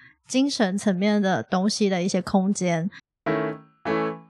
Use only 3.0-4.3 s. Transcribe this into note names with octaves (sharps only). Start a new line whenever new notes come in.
D#3 A3 C#4 E4
E3 A3 C#4 E4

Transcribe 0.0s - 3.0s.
精神层面的东西的一些空间。